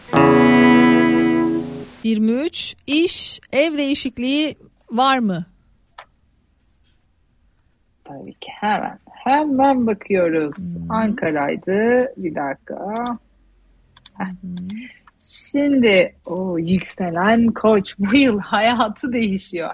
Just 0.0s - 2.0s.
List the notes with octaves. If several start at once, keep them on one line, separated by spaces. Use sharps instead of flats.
E2 C#3 B3 E4